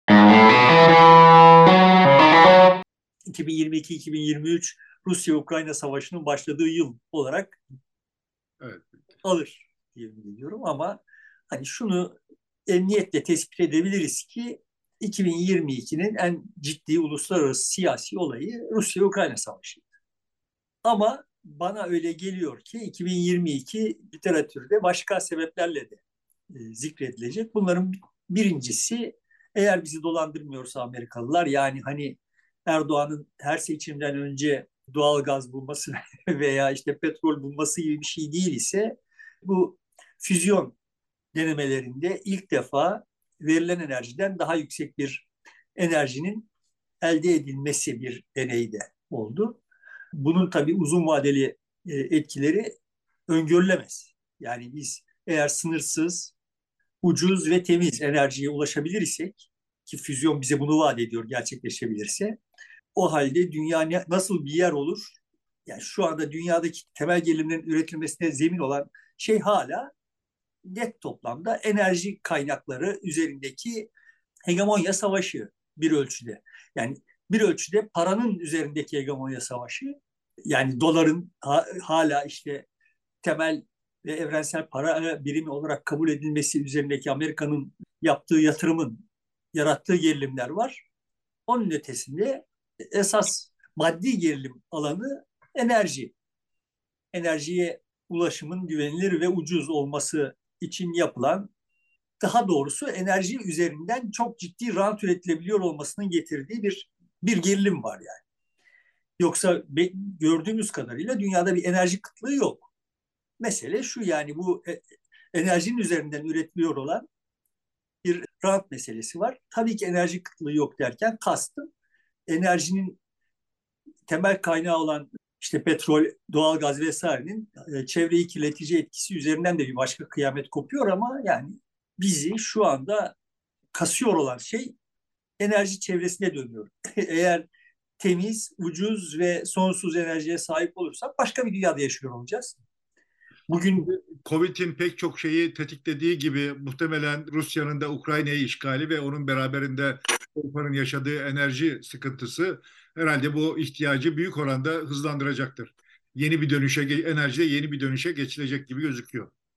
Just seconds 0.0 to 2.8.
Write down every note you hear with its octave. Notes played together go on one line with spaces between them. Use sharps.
G#2
A2
B2
E3
E3
F#3
C#3
D#3
E3
F#3